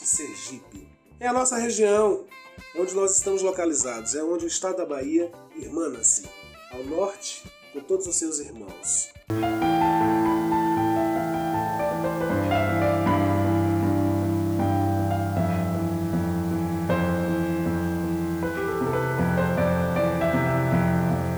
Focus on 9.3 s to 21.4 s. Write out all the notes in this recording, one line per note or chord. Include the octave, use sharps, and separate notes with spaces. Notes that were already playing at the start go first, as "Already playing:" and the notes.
Already playing: A2
F5
E3 G5
A5
A2
B5
E3
A5
A2 G5
E5
E3 F5
G5
A2 A5
D5
E3
C5
B4
G2 C5
F5
E5
E3
D5
G2 B5
E3
G2
E3
G2 G5
E3
F5
F2 E5
E3
F2
E3
F2 C5
E3
F2
E3
E3 B4
G4
A4
C3
A4
B4
F2 B4
C5
F2 D5
E3 D5
E5
C3
E5
F2
F2